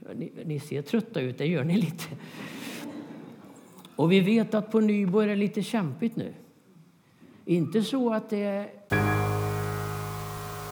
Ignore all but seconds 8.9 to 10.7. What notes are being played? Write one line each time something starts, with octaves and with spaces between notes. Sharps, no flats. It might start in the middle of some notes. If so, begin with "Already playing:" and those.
G#1 G#2 G#6 D7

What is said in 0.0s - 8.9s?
Ni, ni, ser trötta ut, det gör ni lite. Och vi vet att på Nybo är det lite kämpigt nu. Inte så att det